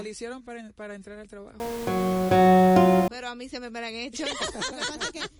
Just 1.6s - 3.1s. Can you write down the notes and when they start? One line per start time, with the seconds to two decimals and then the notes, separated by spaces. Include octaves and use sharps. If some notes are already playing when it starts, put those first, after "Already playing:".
Already playing: A#3
1.87 F#3
2.31 F#3
2.76 F4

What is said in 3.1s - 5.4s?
Pero a mí se me, me la han hecho. Lo que pasa es que,